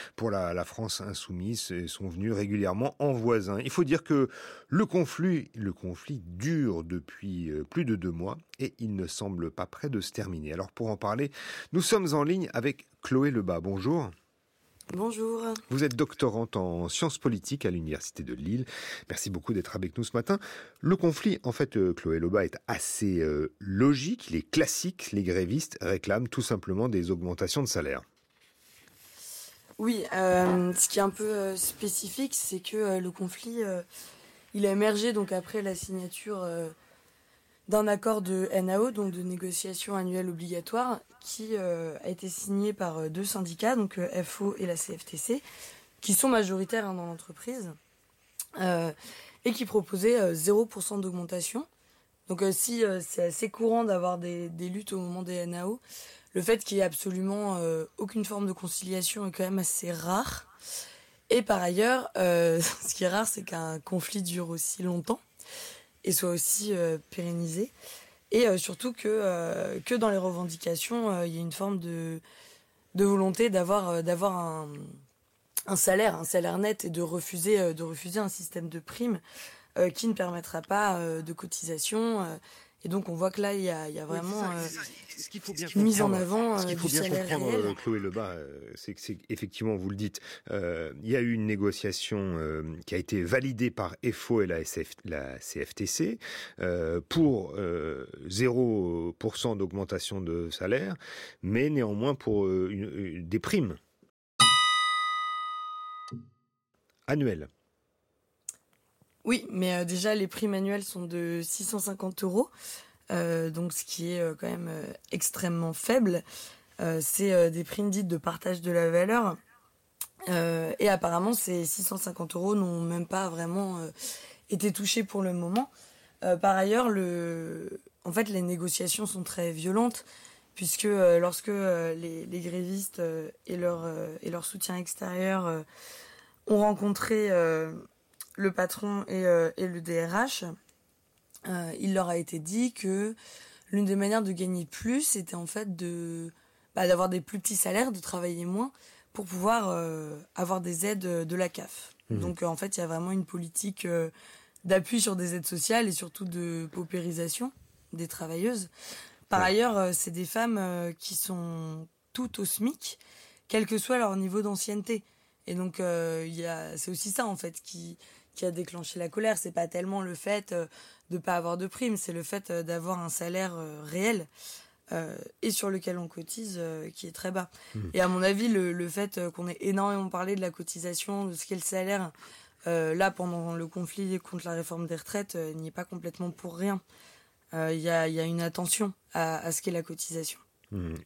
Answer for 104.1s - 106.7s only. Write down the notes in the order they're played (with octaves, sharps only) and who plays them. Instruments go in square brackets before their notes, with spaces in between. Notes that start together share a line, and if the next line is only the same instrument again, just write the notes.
[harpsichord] B5 D#6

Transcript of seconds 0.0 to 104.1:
pour la, la France insoumise, sont venus régulièrement en voisins. Il faut dire que le conflit, le conflit dure depuis euh, plus de deux mois et il ne semble pas près de se terminer. Alors pour en parler, nous sommes en ligne avec Chloé Lebas. Bonjour. Bonjour. Vous êtes doctorante en sciences politiques à l'Université de Lille. Merci beaucoup d'être avec nous ce matin. Le conflit, en fait, euh, Chloé Lebas, est assez euh, logique, il est classique. Les grévistes réclament tout simplement des augmentations de salaire. Oui, euh, ce qui est un peu euh, spécifique, c'est que euh, le conflit, il a émergé donc après la signature d'un accord de NAO, donc de négociation annuelle obligatoire, qui a été signé par deux syndicats, donc FO et la CFTC, qui sont majoritaires hein, dans l'entreprise, et qui proposaient 0% d'augmentation. Donc si c'est assez courant d'avoir des, des luttes au moment des NAO, le fait qu'il y ait absolument euh, aucune forme de conciliation est quand même assez rare. Et par ailleurs, euh, ce qui est rare, c'est qu'un conflit dure aussi longtemps et soit aussi euh, pérennisé. Et surtout que, dans les revendications, il y a une forme de, volonté d'avoir un salaire, un salaire net et de refuser de refuser un système de primes qui ne permettra pas de cotisation et donc on voit que là il y a, il y a vraiment euh, ce qu'il faut bien une mise en avant ce qu'il euh, faut bien comprendre, réel. Chloé Lebas, euh, c'est que c'est effectivement vous le dites, euh, il y a eu une négociation euh, qui a été validée par FO et la, SF, la CFTC euh, pour 0% d'augmentation de salaire, mais néanmoins pour une, une, des primes